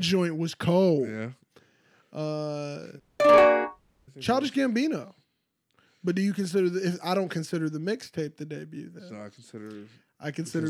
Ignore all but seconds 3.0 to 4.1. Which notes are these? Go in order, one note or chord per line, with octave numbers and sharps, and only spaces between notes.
A#3 D4 F#4 G#4 D5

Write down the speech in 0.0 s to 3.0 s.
joint was cold. yeah. Uh,